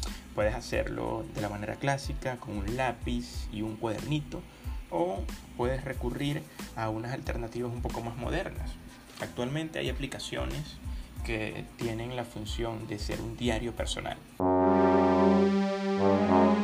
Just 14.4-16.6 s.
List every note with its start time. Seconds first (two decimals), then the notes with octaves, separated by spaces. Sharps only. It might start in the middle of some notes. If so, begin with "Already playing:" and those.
Already playing: F#2
14.58 G3
15.97 G2 G#3
16.26 F#2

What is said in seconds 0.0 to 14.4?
Puedes hacerlo de la manera clásica, con un lápiz y un cuadernito, o puedes recurrir a unas alternativas un poco más modernas. Actualmente hay aplicaciones que tienen la función de ser un diario personal.